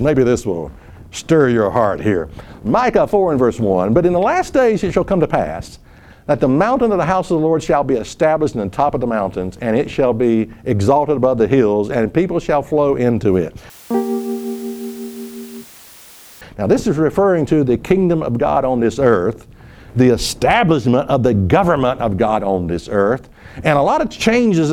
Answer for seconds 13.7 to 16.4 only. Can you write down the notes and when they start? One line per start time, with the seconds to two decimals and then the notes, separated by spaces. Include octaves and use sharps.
13.91 A#3 G4